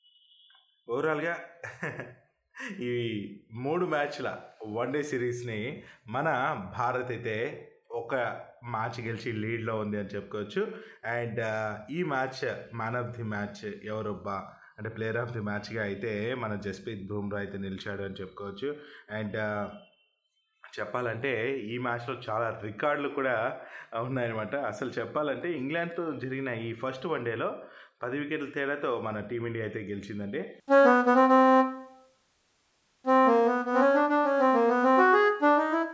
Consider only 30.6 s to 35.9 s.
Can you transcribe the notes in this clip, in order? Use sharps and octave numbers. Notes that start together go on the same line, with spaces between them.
C#4
B3
B3
C4
C4
C4
A#3
B3
B3
C4
C#4
D4
D4
C#4
C4
A#3
B3
C4
F#4
G#4
D4
D#4
E4